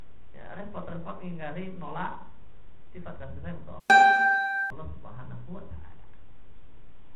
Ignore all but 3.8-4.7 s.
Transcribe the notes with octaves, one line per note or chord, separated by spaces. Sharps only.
G5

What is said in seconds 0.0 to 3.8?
Ya, repot-repot mengingkari nolak sifat kasih sayang untuk